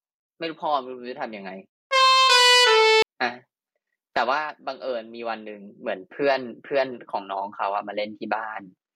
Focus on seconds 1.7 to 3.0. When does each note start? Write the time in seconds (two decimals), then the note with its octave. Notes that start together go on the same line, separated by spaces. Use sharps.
1.92 C5
2.30 B4
2.66 A4